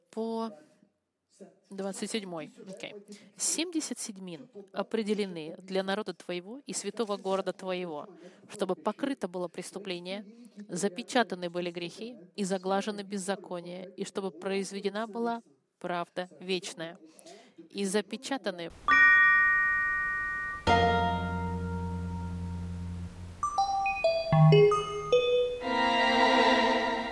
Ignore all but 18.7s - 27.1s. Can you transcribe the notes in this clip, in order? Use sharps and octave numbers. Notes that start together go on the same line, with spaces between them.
D6 F#6 A#6 D7
F2 F#3 A#4 D#5 F5
D6
G5
D#7
E5
D#3
G#4
D#6
B4
A#3 C4 E4 F5 A#5 B6